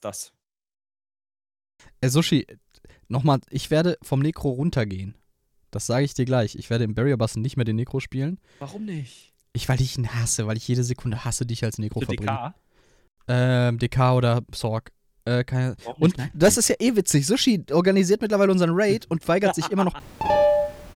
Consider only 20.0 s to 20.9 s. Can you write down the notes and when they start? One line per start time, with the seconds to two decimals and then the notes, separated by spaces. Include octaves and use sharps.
20.21 A5
20.26 G#5
20.30 D5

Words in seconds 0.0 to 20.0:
das. Äh, Sushi, nochmal, ich werde vom Necro runtergehen. Das sage ich dir gleich. Ich werde im Barrier Bus nicht mehr den Necro spielen. Warum nicht? Ich, weil ich ihn hasse, weil ich jede Sekunde hasse, dich als Necro Für verbringe. DK? Ähm, DK oder Sorg. Äh, keine, und das ist ja eh witzig. Sushi organisiert mittlerweile unseren Raid und weigert sich immer noch